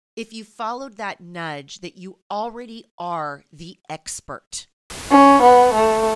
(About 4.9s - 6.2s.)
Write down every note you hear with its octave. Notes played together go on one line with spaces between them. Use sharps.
C#4
B3
A3